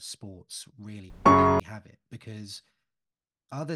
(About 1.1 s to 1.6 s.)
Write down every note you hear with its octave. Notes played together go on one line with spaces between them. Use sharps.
F#2 C#3 F#3 C#6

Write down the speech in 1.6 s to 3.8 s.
have it because other